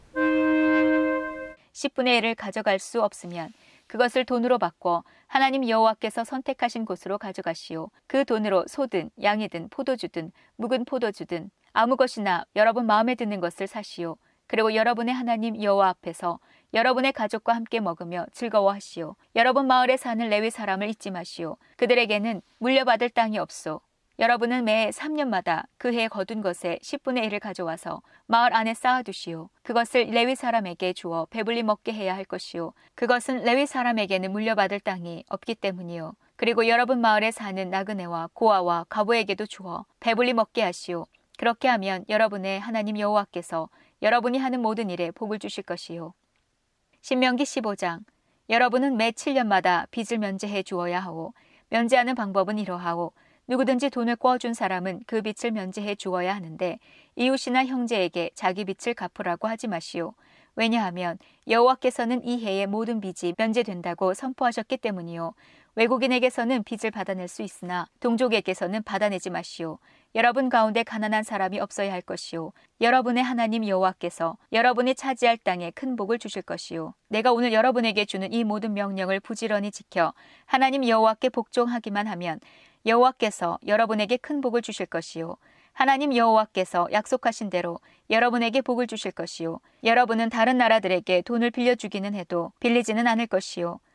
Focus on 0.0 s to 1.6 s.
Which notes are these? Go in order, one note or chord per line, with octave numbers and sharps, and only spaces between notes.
D#4 C5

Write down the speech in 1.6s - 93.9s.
10분의 1을 가져갈 수 없으면 그것을 돈으로 바꿔 하나님 여호와께서 선택하신 곳으로 가져가시오. 그 돈으로 소든 양이든 포도주든 묵은 포도주든 아무 것이나 여러분 마음에 드는 것을 사시오. 그리고 여러분의 하나님 여호와 앞에서 여러분의 가족과 함께 먹으며 즐거워하시오. 여러분 마을에 사는 레위 사람을 잊지 마시오. 그들에게는 물려받을 땅이 없소. 여러분은 매 3년마다 그해 거둔 것의 10분의 1을 가져와서 마을 안에 쌓아두시오. 그것을 레위 사람에게 주어 배불리 먹게 해야 할 것이오. 그것은 레위 사람에게는 물려받을 땅이 없기 때문이요. 그리고 여러분 마을에 사는 나그네와 고아와 과부에게도 주어 배불리 먹게 하시오. 그렇게 하면 여러분의 하나님 여호와께서 여러분이 하는 모든 일에 복을 주실 것이요. 신명기 15장 여러분은 매 7년마다 빚을 면제해 주어야 하고 면제하는 방법은 이러하고 누구든지 돈을 꿔준 사람은 그 빚을 면제해 주어야 하는데 이웃이나 형제에게 자기 빚을 갚으라고 하지 마시오. 왜냐하면 여호와께서는 이 해의 모든 빚이 면제된다고 선포하셨기 때문이요. 외국인에게서는 빚을 받아낼 수 있으나 동족에게서는 받아내지 마시오. 여러분 가운데 가난한 사람이 없어야 할 것이요. 여러분의 하나님 여호와께서 여러분이 차지할 땅에 큰 복을 주실 것이요. 내가 오늘 여러분에게 주는 이 모든 명령을 부지런히 지켜 하나님 여호와께 복종하기만 하면 여호와께서 여러분에게 큰 복을 주실 것이요. 하나님 여호와께서 약속하신 대로 여러분에게 복을 주실 것이요. 여러분은 다른 나라들에게 돈을 빌려주기는 해도 빌리지는 않을 것이요.